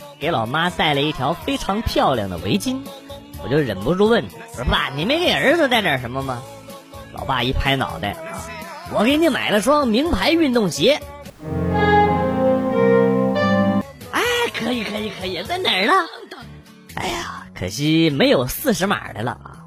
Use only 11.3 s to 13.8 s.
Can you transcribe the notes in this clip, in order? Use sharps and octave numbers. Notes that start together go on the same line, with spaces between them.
F2 C3 D#3
G#4
A#2 G#3 C4
C3 G3 C4 A#4
G#2 G3 C4 D5